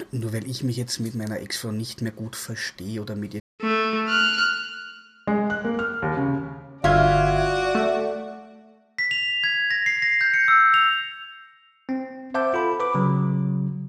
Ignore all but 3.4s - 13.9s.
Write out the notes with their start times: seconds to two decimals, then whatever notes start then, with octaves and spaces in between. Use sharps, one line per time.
3.62 A3
4.08 F6 F#6
5.27 G#3
5.50 F#6
5.64 A#3
5.79 F6
6.02 D#2
6.17 C#3
6.84 G1 F4 F#4 D5 E5 G#6
7.75 A3
8.98 B6
9.11 F7
9.44 G#6
9.71 A#6
9.86 C7
10.02 A#6
10.21 G6
10.34 C#7
10.48 E6
10.74 F7
11.89 C4
12.34 C5 E5 F#5 A5 D6 G6
12.54 F4 A4 B5
12.80 B4 B5 D6
12.94 C#3 F#3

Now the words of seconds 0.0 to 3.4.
Nur weil ich mich jetzt mit meiner Ex-Frau nicht mehr gut verstehe oder mit ihr